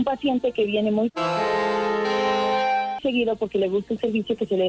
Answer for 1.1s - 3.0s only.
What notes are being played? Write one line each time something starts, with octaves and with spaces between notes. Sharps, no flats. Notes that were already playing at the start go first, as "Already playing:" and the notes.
E3 F3 E4 E6
G#3 A4
C4
G5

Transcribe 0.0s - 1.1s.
paciente que viene muy